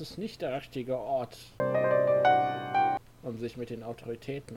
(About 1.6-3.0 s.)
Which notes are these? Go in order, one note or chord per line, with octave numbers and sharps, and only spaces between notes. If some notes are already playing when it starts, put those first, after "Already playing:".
Already playing: C3 G3 A#3 D4 C5 D5
D#5
C5
D5
D5
F#5
G5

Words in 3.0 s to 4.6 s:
um sich mit den Autoritäten